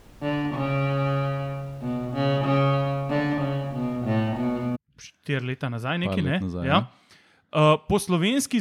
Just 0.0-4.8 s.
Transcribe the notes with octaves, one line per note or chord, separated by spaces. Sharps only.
D3
C#3
B2
C#3
C#3
D3
C#3
B2
A2
B2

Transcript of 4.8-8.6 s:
štiri leta nazaj, nekaj, ne, nazaj, ja. Uh, po slovenski